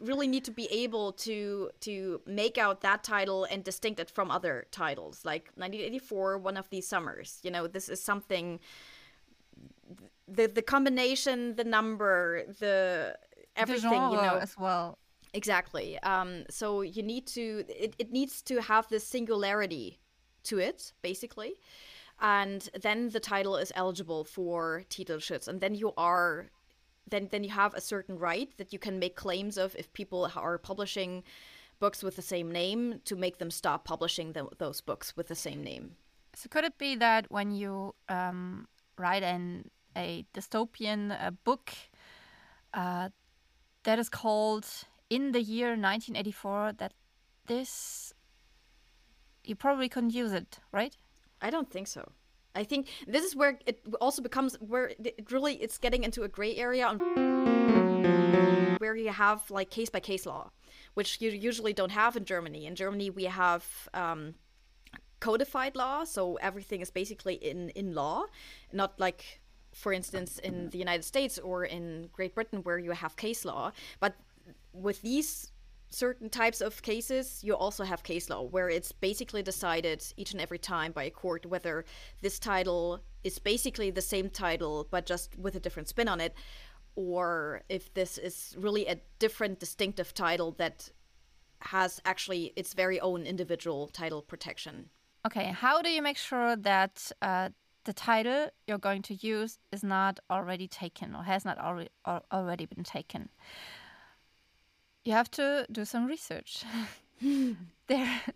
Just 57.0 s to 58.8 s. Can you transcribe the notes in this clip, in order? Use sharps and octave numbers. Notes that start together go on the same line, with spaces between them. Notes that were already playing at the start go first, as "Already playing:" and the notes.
Already playing: F4 F#4
C4
A#3
A3
F#3
F3
F#3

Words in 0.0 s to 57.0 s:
really need to be able to to make out that title and distinct it from other titles. Like 1984 one of these summers. You know this is something the the combination the number the everything the you know. as well. Exactly. Um, so you need to it, it needs to have this singularity to it, basically. And then the title is eligible for Titelschutz. And then you are then then you have a certain right that you can make claims of if people are publishing books with the same name to make them stop publishing tho- those books with the same name. So could it be that when you um, write an a dystopian uh, book uh, that is called in the year 1984 that this you probably couldn't use it, right? I don't think so. I think this is where it also becomes where it really it's getting into a gray area on